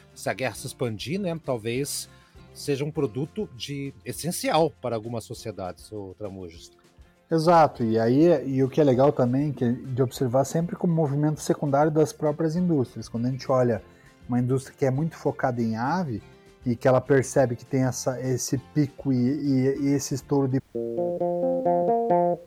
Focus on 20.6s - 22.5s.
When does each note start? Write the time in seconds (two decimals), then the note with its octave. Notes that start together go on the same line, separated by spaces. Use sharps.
20.75 A#2
20.98 F3
21.20 F3
21.43 C4
21.65 F3
21.88 A#3
22.10 F3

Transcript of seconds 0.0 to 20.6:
se a guerra se expandir, né, talvez seja um produto de essencial para algumas sociedades, o Tramujas. Exato, e aí e o que é legal também que é de observar sempre como movimento secundário das próprias indústrias. Quando a gente olha uma indústria que é muito focada em ave e que ela percebe que tem essa, esse pico e, e, e esse estouro de